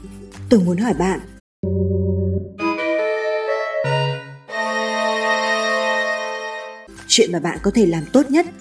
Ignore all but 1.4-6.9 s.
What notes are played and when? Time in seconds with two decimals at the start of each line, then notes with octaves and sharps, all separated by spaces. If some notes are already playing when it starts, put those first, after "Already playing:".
1.63 F#2 F#3 G3
2.59 G#3 E4 D#6
2.78 B4 D#5 D6
2.99 A4
3.47 C#5 E5
3.84 C#3 B4 A#5
4.51 A3 C5 D#5 A#6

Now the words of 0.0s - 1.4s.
Tôi muốn hỏi bạn,